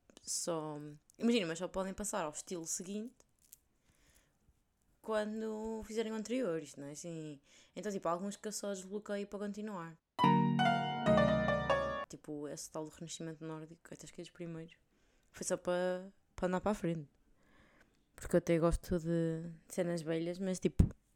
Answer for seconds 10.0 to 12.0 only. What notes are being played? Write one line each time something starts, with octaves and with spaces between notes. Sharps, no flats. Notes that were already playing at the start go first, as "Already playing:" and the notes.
B5
D3 F#3 A#3 A#5
F#5
F5
C#2 C3 D#3 F#3 A3 D#5
D5
D#5
D5
C#5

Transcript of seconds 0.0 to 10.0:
só imaginem, mas só podem passar ao estilo seguinte quando fizerem o anterior, não é assim. Então, tipo, alguns que eu só desbloqueio para continuar.